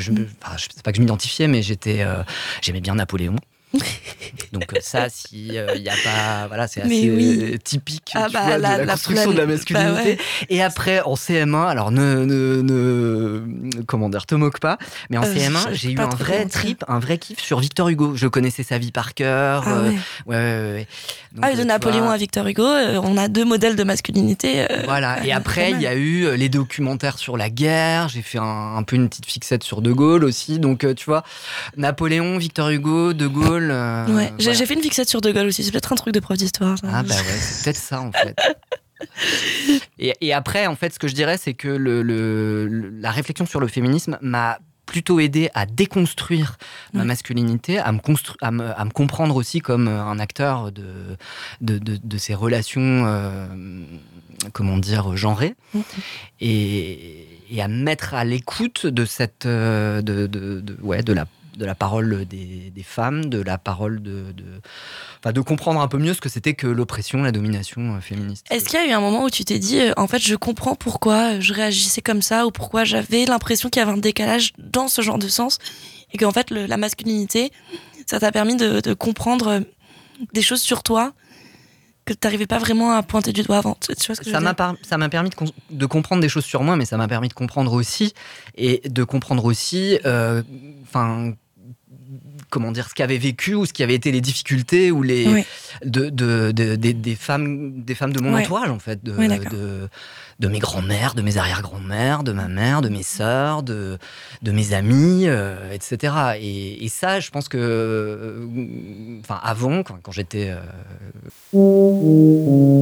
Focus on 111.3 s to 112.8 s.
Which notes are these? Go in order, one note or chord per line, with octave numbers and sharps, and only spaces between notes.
G3
D#3
C#3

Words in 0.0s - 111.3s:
je, enfin, je sais pas que je m'identifiais, mais j'étais, euh, j'aimais bien Napoléon. Donc euh, ça, si il n'y a pas, voilà, c'est assez oui. typique Ah tu bah, vois, la- de la, la- construction de la bah masculinité. ouais. Et après, en CM1, alors ne, ne, ne comment dire, te moque pas, mais en Euh, CM1, je- j'ai eu un vrai trip, un vrai kiff sur Victor Hugo. Je connaissais sa vie par cœur. Ah euh, ouais. ouais, ouais, ouais. Donc, Ah, euh, de Napoléon vois, à Victor Hugo, euh, on a deux modèles de masculinité. euh, Voilà. Et euh, après, il y a eu euh, les documentaires sur la guerre. J'ai fait un, un peu une petite fixette sur De Gaulle aussi. Donc, euh, tu vois, Napoléon, Victor Hugo, De Gaulle. Euh, Ouais, j'ai voilà. j'ai fait une fixette sur De Gaulle aussi, c'est peut-être un truc de prof d'histoire. Ah bah ouais, c'est peut-être ça en fait. Et, et après, en fait, ce que je dirais, c'est que le, le- le- la réflexion sur le féminisme m'a plutôt aidé à déconstruire ma masculinité, à me, constru- à, me, à me comprendre aussi comme euh, un acteur de, de, de, de ces relations, euh, comment dire, genrées, Mhm. et, et à me mettre à l'écoute de cette, de- ouais, de la de la parole des, des femmes, de la parole de, de, enfin, de comprendre un peu mieux ce que c'était que l'oppression, la domination euh, féministe. Est-ce qu'il y a eu un moment où tu t'es dit, euh, en fait, je comprends pourquoi je réagissais comme ça, ou pourquoi j'avais l'impression qu'il y avait un décalage dans ce genre de sens, et qu'en fait, le- la masculinité, ça t'a permis de, de comprendre euh, des choses sur toi que tu n'arrivais pas vraiment à pointer du doigt avant? Tu vois ce que ça m'a par- permis de, comprendre des choses sur moi, mais ça m'a permis de comprendre aussi et de comprendre aussi, euh, enfin. Comment dire ce qu'avaient vécu ou ce qui avait été les difficultés ou les Oui. de, de- de- des, des femmes des femmes de mon Ouais. entourage en fait de, Ouais, de, mes grands-mères de mes arrière-grands-mères de ma mère de mes sœurs de, de mes amis euh, etc et, et ça je pense que euh, enfin avant quand, quand j'étais euh,